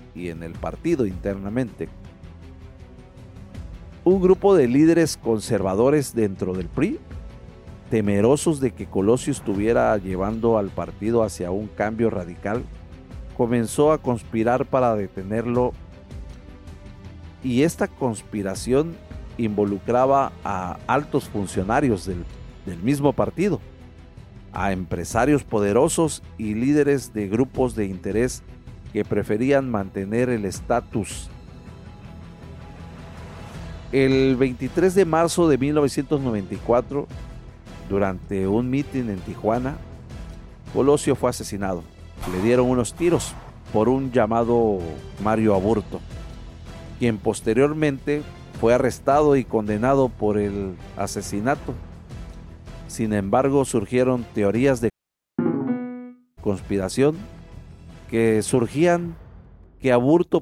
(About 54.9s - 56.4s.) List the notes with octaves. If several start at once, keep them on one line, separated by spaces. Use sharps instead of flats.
F3
E3
C#3
C3
B3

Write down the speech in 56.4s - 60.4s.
conspiración que surgían que Aburto